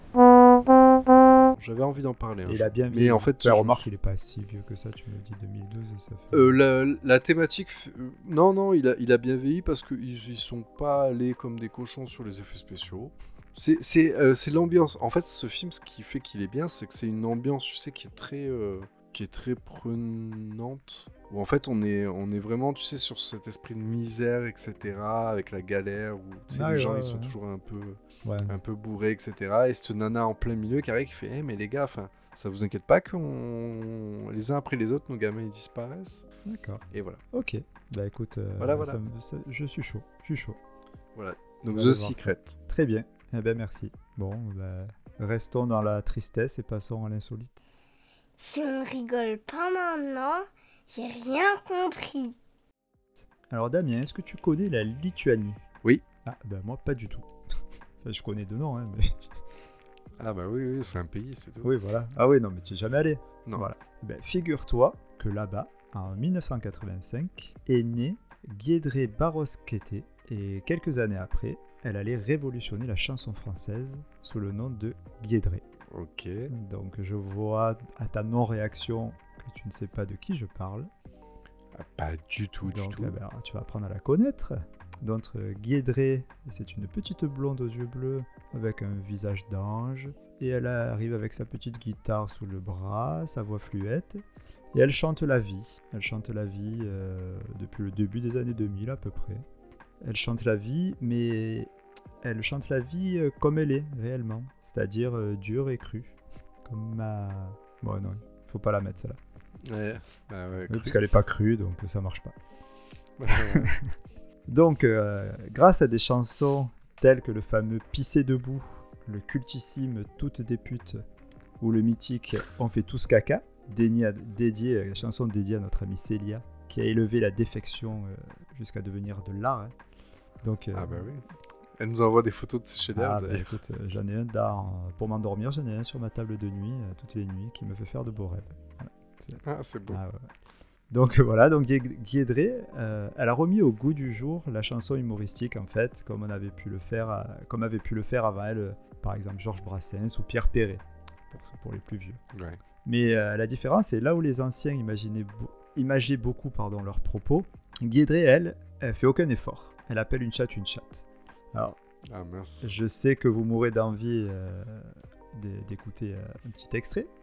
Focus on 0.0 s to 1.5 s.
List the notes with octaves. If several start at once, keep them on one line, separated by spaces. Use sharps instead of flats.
B3
C4
C4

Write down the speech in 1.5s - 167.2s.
J'avais envie d'en parler. Et Il a bien Mais en fait, je- remarqué, il est pas si vieux que ça. Tu me dis 2012, ça fait. Euh, la, la thématique, euh, non, non, il a, il a bien vieilli parce qu'ils ils sont pas allés comme des cochons sur les effets spéciaux. C'est euh, l'ambiance. En fait, ce film, ce qui fait qu'il est bien, c'est que c'est une ambiance, tu sais, qui est très, euh, qui est très prenante. Où en fait, on est, on est vraiment, tu sais, sur cet esprit de misère, etc., avec la galère, où tu sais, Ah les ouais, gens, ouais, ils sont ouais. toujours un peu, un peu bourrés, etc. Et cette nana en plein milieu qui arrive, qui fait, Eh, mais les gars, enfin, ça vous inquiète pas qu'on, les uns après les autres, nos gamins ils disparaissent? D'accord. Et voilà. Ok. Bah écoute, euh, Voilà, voilà. ça me- ça- je suis chaud. Je suis chaud. Donc On va The Secret. Très bien. Eh ben merci. Bon, bah, restons dans la tristesse et passons à l'insolite. Si on rigole pas maintenant, j'ai rien compris. Alors Damien, est-ce que tu connais la Lituanie? Oui. Ah ben moi pas du tout. enfin, je connais deux noms, hein, mais... Ah bah oui, oui c'est un pays, c'est tout. oui voilà. Ah oui non mais tu es jamais allé. Non. Voilà. Eh Ben, Figure-toi que là-bas, en 1985, est né Guédré Barosquete et quelques années après, elle allait révolutionner la chanson française sous le nom de Guédré. Ok. Donc je vois à ta non-réaction que tu ne sais pas de qui je parle. Ah, pas du tout, du Donc tout. eh ben, tu vas apprendre à la connaître. Donc euh, Guédré, c'est une petite blonde aux yeux bleus avec un visage d'ange. Et elle arrive avec sa petite guitare sous le bras, sa voix fluette. Et elle chante la vie. Elle chante la vie euh, depuis le début des années 2000 à peu près. Elle chante la vie, mais elle chante la vie euh, comme elle est réellement. C'est-à-dire euh, dure et crue. Comme ma... Bon non, il faut pas la mettre celle-là. Ouais. Ah ouais, Oui, parce qu'elle est pas crue, donc ça marche pas. Ouais. Donc, euh, grâce à des chansons telles que le fameux Pisser debout, le cultissime Toutes des putes ou le mythique On fait tous caca, dédié, à- dédié, euh, chanson dédiée à notre amie Célia, qui a élevé la défection euh, jusqu'à devenir de l'art. hein. Donc, euh, ah bah oui. Elle nous envoie des photos de ses chefs-d'œuvre. ah, bah, d'ailleurs. écoute, euh, j'en ai un dans- pour m'endormir, j'en ai un sur ma table de nuit euh, toutes les nuits qui me fait faire de beaux rêves. Ah, c'est beau. Ah ouais. Donc euh, voilà, donc Gué- Guédré, euh, elle a remis au goût du jour la chanson humoristique en fait, comme on avait pu le faire, euh, comme avait pu le faire avant elle, euh, par exemple Georges Brassens ou Pierre Perret, pour, pour les plus vieux. Ouais. Mais euh, la différence, c'est là où les anciens imaginaient, imageaient beaucoup pardon, leurs propos, Guédré, elle, elle fait aucun effort. Elle appelle une chatte une chatte. Alors, Ah mince. je sais que vous mourrez d'envie euh, d'é- d'écouter euh, un petit extrait,